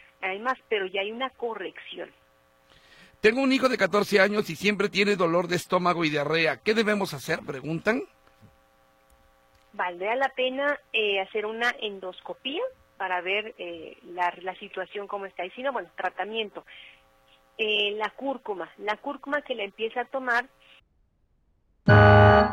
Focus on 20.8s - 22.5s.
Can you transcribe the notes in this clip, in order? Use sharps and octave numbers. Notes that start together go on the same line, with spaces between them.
D#2 G#2 G#3 F#6